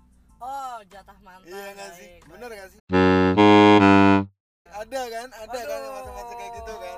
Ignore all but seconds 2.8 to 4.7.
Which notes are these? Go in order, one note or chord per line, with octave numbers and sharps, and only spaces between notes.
F#2
G#2
G2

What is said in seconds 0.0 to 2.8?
oh jatah mantan iya nggak sih? baik, Bener nggak sih?